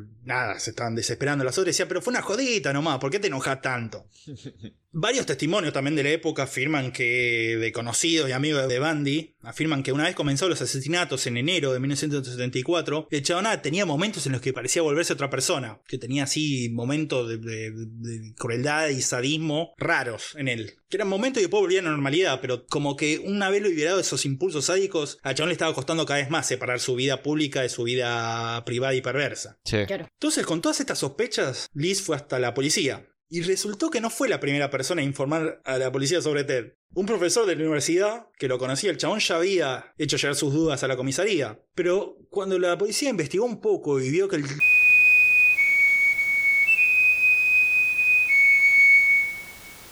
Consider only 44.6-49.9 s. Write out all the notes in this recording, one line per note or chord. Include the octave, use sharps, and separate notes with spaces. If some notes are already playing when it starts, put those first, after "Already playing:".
Already playing: D#7
C#7
C#7
E7
D#7
D#7
C#7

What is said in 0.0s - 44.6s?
nada, se estaban desesperando las otras. Decía, pero fue una jodita nomás, ¿por qué te enojas tanto? Varios testimonios también de la época afirman que, de conocidos y amigos de Bandy, afirman que una vez comenzó los asesinatos en enero de 1974, el chabona tenía momentos en los que parecía volverse otra persona, que tenía así momentos de, de- de crueldad y sadismo raros en él. Que eran momentos y después volvía a la normalidad, pero como que una vez lo liberado de esos impulsos sádicos, al chabón le estaba costando cada vez más separar su vida pública de su vida privada y perversa. Che. Claro. Entonces, con todas estas sospechas, Liz fue hasta la policía. Y resultó que no fue la primera persona a informar a la policía sobre Ted. Un profesor de la universidad, que lo conocía, el chabón ya había hecho llegar sus dudas a la comisaría. Pero cuando la policía investigó un poco y vio que el